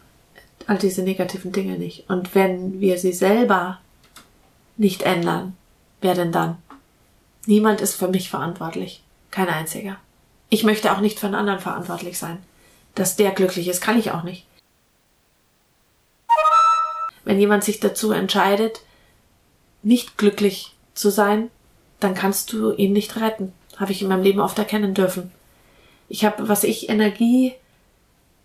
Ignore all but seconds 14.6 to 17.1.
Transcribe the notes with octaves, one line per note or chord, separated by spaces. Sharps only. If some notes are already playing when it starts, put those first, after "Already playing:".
A#5
D#5
D#6
E6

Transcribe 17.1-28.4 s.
Wenn jemand sich dazu entscheidet, nicht glücklich zu sein, dann kannst du ihn nicht retten. Habe ich in meinem Leben oft erkennen dürfen. Ich habe, was ich Energie